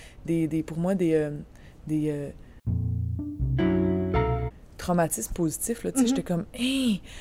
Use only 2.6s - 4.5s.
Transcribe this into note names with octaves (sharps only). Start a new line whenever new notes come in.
F2 A#2
D4
B1 C3
F#2 F#3 D4 E4
C2 B2 C#4 A4 F5 A#5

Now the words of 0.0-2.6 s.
des, des, pour moi des, euh, des euh,